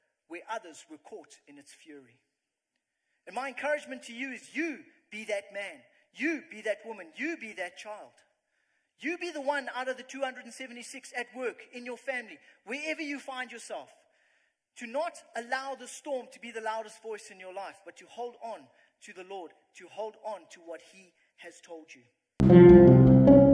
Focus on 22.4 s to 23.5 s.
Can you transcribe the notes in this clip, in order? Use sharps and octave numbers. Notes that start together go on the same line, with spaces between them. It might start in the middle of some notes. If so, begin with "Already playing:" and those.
Already playing: C2
F3
C2
C3
C2
C#4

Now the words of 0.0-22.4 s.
where others were caught in its fury. And my encouragement to you is you be that man, you be that woman, you be that child. You be the one out of the 276 at work, in your family, wherever you find yourself. To not allow the storm to be the loudest voice in your life, but to hold on to the Lord, to hold on to what He has told you.